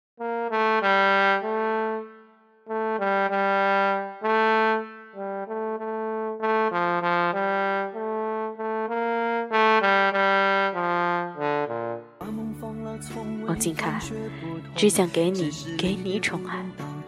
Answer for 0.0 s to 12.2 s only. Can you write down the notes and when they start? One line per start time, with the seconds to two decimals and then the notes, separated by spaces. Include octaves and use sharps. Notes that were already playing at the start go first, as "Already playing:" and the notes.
0.20 A#3
0.51 A3
0.82 G3
1.44 A3
2.68 A3
2.99 G3
3.30 G3
4.23 A3
5.16 G3
5.47 A3
5.78 A3
6.40 A3
6.71 F3
7.02 F3
7.34 G3
7.95 A3
8.57 A3
8.89 A#3
9.51 A3
9.82 G3
10.13 G3
10.74 F3
11.37 D3
11.68 A#2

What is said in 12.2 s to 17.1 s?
王俊凯，只想给你，给你宠爱。